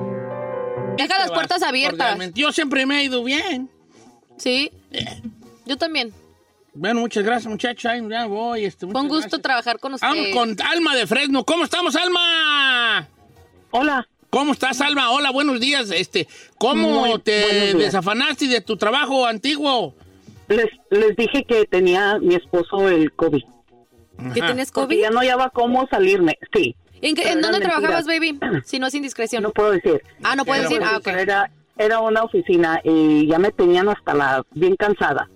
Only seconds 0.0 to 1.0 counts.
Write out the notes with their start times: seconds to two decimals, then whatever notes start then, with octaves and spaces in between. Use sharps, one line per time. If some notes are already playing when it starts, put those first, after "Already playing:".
Already playing: B2 G3 C5
0.31 D5
0.41 C5
0.52 B4
0.62 C5
0.76 B2 G3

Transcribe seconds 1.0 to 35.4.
deja las puertas abiertas. Yo siempre me he ido bien. Sí. Yo también. Bueno, muchas gracias, muchachos. Ya voy. Este, Con gusto gracias. trabajar con usted. Vamos con Alma de Fresno. ¿Cómo estamos, Alma? Hola. ¿Cómo estás, Alma? Hola, buenos días. Este, ¿cómo Muy te desafanaste de tu trabajo antiguo? Les, les dije que tenía mi esposo el COVID. ¿Que tienes Porque COVID? ya no hallaba cómo salirme. Sí. ¿En, qué- dónde trabajabas, baby? Si no es indiscreción. No puedo decir. Ah, no puedes Pero decir. Ah, ok. Era, era una oficina y ya me tenían hasta la bien cansada.